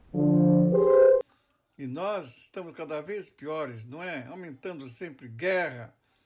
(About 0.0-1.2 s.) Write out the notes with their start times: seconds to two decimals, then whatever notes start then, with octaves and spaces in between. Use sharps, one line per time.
0.15 D3 F3
0.72 G4 G#4 B4 C5